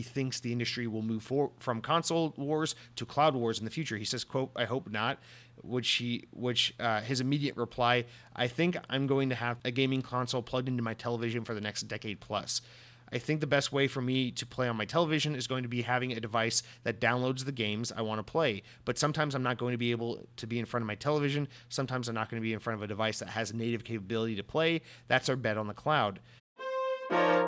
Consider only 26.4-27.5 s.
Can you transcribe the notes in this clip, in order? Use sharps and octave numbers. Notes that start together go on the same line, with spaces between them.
C5
F3 D#4 A#4 C#5 D5